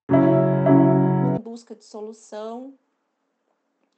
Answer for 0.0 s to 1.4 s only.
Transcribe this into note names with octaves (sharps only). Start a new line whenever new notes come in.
C#3 F#3 C#4 E4
C#3 F#3 C#4 E4
B3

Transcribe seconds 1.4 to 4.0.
busca de solução.